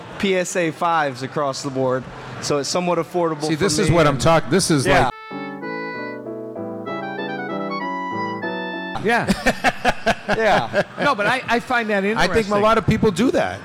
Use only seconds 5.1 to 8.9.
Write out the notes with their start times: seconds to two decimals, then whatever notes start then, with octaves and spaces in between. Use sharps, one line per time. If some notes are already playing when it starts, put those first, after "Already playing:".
Already playing: A4
5.31 D3 G3 C#4
5.62 E3 A3 C#4 B4
5.94 B2 A3 D4
6.24 B2 A3 E4
6.56 A2 G3 B3 E4
6.86 C#3 G3 C#4 E4 E5
7.02 G5
7.18 C#3 G3 B3 E4 A5
7.28 G5
7.38 F#5
7.49 E3 G3 D4 E5
7.59 E5
7.70 C#6
7.80 F#3 C#4 E4 B5
8.11 A2 E3 G3
8.43 F#3 B3 E4 A5
8.73 F#3 C#4 E4